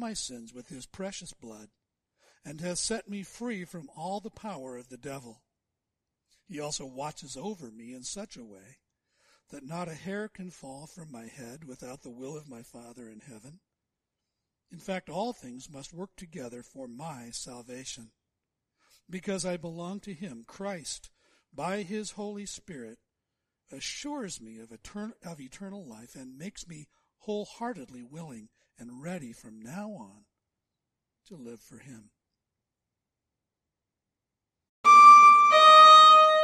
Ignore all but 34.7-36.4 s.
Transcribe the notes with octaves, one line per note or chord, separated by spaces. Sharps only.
D6
D#5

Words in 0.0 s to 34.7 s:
my sins with his precious blood and has set me free from all the power of the devil. He also watches over me in such a way that not a hair can fall from my head without the will of my Father in heaven. In fact, all things must work together for my salvation. Because I belong to Him, Christ, by His Holy Spirit, assures me of, etern- of eternal life and makes me wholeheartedly willing and ready from now on to live for Him.